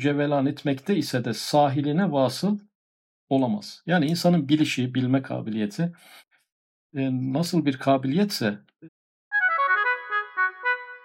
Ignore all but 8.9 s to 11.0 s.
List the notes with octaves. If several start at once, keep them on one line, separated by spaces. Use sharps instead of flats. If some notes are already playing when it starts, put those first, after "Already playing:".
G#5
F#5
E5
C#5
F#4
G#4
B4
G#4
F#4
B4